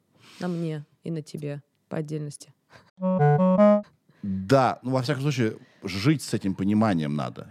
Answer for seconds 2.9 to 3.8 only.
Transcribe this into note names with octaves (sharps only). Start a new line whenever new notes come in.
F#3
D3
F#3
G#3